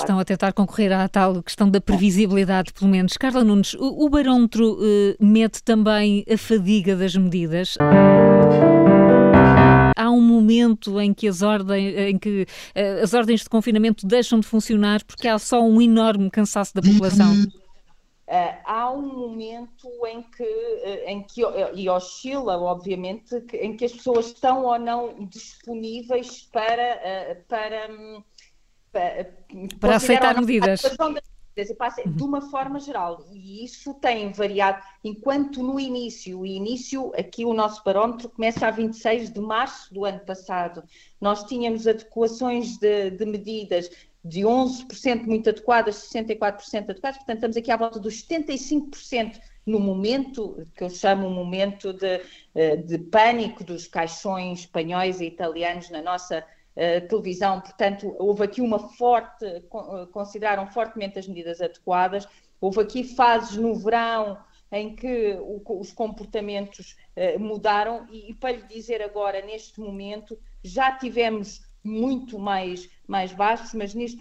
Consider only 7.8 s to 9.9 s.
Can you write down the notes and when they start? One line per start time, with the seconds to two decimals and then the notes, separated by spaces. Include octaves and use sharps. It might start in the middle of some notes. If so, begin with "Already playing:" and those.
Already playing: D3 D4
7.91 G3
8.15 A#3
8.39 D3
8.61 E4
8.86 G3
9.08 B3
9.33 C2
9.57 C2